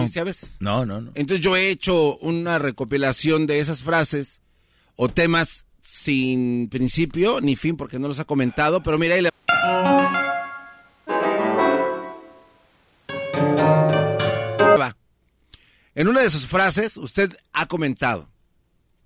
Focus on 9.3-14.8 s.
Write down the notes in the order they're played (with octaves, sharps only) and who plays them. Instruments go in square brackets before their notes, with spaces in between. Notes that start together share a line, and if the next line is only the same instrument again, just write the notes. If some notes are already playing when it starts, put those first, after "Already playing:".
[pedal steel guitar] F5
F#3
C#4
C#5
F5
[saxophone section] E3 F#3 G#3 B3 C4 D#4
G3 G#3 D#4 E4
A2 G3
F#2 D3 E4 F#4 C5
[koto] C#5
D3 F3
D#3 F#3 F4
A2 D5
F4 C#5 D5 F#5
F#3 G#3 C5